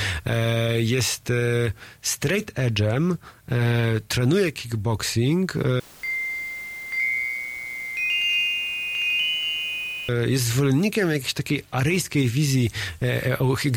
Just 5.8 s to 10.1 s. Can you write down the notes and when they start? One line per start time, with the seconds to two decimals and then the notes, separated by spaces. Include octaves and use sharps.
6.03 C7
6.92 C7
7.00 C#7
7.97 D#7
8.10 F7
8.22 F7
8.29 D#7
8.33 F7
8.95 F7
9.02 D#7
9.10 F7
9.19 F#7
9.43 F7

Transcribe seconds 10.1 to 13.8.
jest zwolennikiem jakiejś takiej aryjskiej wizji e, e,